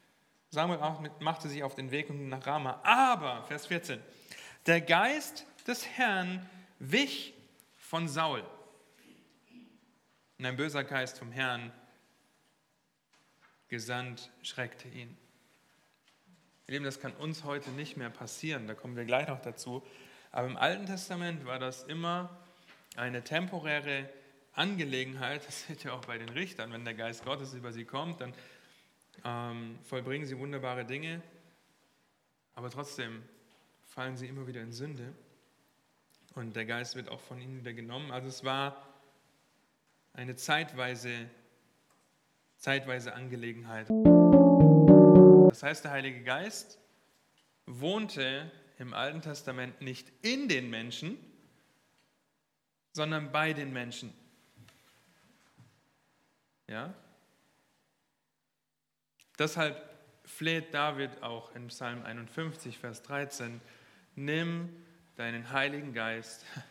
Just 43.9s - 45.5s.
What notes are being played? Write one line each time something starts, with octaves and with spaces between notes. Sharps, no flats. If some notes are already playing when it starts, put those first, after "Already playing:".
Already playing: A3
F3 D4
C#4
D#3
F#3 D4
F#3